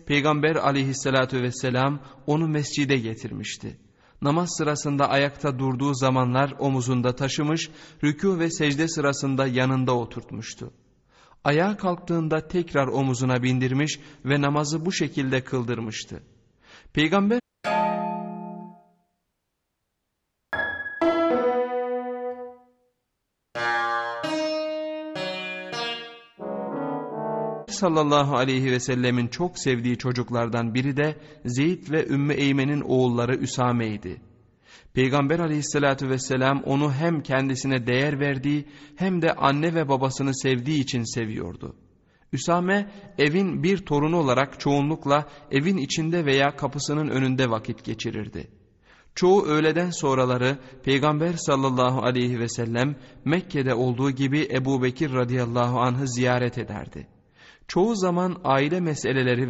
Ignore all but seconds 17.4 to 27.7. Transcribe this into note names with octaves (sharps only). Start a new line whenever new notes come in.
F3 G#3 D#5 A5
G#6
E4
B3
A#2
D#4
F#3
A#3
C#2 E3 F#3 G#3
D3 D#3 B3 C#4
D3 D#3 A3 F#4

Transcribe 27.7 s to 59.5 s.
sallallahu aleyhi ve sellemin çok sevdiği çocuklardan biri de Zeyd ve Ümmü Eymen'in oğulları Üsame'ydi. Peygamber aleyhissalatü vesselam onu hem kendisine değer verdiği hem de anne ve babasını sevdiği için seviyordu. Üsame evin bir torunu olarak çoğunlukla evin içinde veya kapısının önünde vakit geçirirdi. Çoğu öğleden sonraları Peygamber sallallahu aleyhi ve sellem Mekke'de olduğu gibi Ebu Bekir radıyallahu anh'ı ziyaret ederdi. Çoğu zaman aile meseleleri